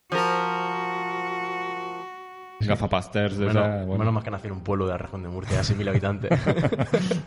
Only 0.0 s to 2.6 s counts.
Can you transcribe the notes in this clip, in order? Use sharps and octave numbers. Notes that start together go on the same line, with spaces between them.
F3 F#4 A#4